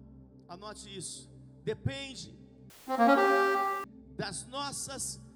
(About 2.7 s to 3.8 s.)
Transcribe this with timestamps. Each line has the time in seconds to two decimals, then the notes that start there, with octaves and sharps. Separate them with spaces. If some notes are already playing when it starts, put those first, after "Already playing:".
2.88 C4
2.98 A#3
3.07 C#4
3.17 G4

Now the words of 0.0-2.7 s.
anote isso, depende